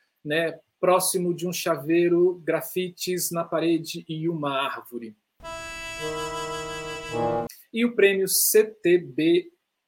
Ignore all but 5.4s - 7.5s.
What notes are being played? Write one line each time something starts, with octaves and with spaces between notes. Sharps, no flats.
E4
D#3
A#2 D#3 E3